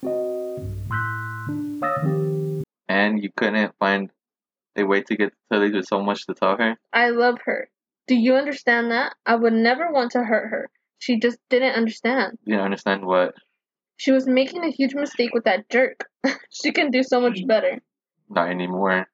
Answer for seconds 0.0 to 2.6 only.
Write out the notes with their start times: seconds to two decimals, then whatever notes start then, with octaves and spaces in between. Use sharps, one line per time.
0.03 C4 F#4 D#5
0.62 B1 G2
0.90 A2 C6 E6 F#6 G6 B6
1.49 D4
1.82 C#5 F5 D#6 E6 A6 A#6
2.02 D#3 F3 C4 G4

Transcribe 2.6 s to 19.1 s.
And you couldn't find a way to get to Tully's with so much to tell her. I love her. Do you understand that? I would never want to hurt her. She just didn't understand. You didn't understand what. She was making a huge mistake with that jerk. she can do so much better. Not anymore.